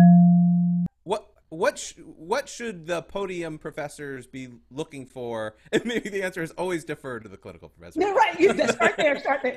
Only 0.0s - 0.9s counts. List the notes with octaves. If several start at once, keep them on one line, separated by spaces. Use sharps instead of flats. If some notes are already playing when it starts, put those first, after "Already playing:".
Already playing: F3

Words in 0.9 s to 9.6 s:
what what sh- what should the podium professors be looking for? And maybe the answer is always defer to the clinical professor. No, right. You start there, start there.